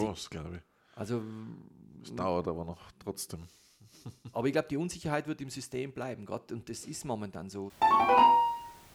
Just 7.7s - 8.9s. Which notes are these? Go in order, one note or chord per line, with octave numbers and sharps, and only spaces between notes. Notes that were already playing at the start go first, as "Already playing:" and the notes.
A5
C#6
G5
B4
A#5